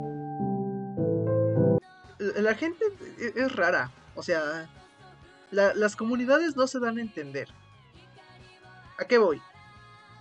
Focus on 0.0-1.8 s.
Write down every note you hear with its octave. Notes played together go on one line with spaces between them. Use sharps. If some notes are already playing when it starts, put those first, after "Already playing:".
Already playing: D3 A3 G5
C3 G3
A2 E3 A3 B4
C5
C3 E3 G3 B4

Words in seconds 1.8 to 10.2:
La gente e, es rara. O sea, las comunidades no se dan a entender. ¿A qué voy?